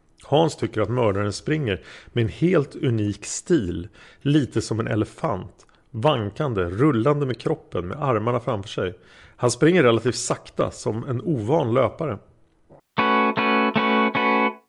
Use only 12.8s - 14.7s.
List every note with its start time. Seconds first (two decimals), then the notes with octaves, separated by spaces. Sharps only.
12.98 A3 C#4 F#4 B4
13.37 A3 C#4 F#4 B4
13.76 A3 C#4 F#4 B4
14.15 A3 C#4 F#4 B4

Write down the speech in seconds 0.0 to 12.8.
Hans tycker att mördaren springer med en helt unik stil, lite som en elefant, vankande, rullande med kroppen med armarna framför sig. Han springer relativt sakta som en ovan löpare.